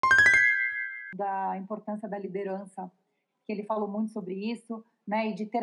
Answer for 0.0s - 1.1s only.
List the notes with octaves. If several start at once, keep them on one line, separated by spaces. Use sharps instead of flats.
C6
G6
G#6
B6
C7